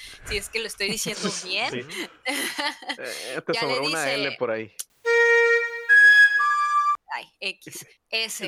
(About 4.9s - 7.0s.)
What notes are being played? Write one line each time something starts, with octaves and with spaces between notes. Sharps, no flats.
A#4
G#6
D6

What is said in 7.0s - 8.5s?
ay, X, ese.